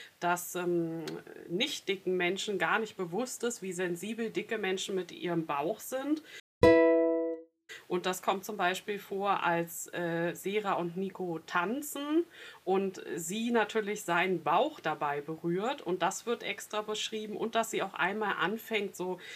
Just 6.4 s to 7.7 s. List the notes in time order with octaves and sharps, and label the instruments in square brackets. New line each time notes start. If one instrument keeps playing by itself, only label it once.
[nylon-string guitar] E4 B4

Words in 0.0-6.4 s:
dass ähm, nicht dicken Menschen gar nicht bewusst ist, wie sensibel dicke Menschen mit ihrem Bauch sind.